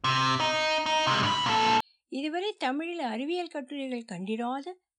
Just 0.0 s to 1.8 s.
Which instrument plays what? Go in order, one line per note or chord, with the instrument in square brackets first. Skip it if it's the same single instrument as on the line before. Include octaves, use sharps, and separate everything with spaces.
[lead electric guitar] C3
D#4
D#4
C3 G#3
G2 B5
A#2 A4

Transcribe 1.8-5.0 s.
இதுவரை தமிழில் அறிவியல் கட்டுரைகள் கண்டிராத